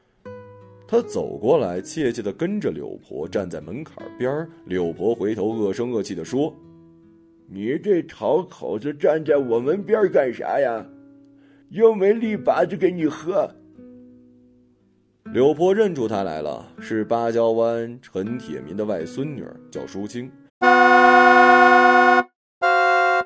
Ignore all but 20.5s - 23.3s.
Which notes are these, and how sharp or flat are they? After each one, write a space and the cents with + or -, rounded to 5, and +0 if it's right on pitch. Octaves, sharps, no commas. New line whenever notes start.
B3 +25 F#4 -45 F#5 -25
F#4 +10 C5 +0 F5 +0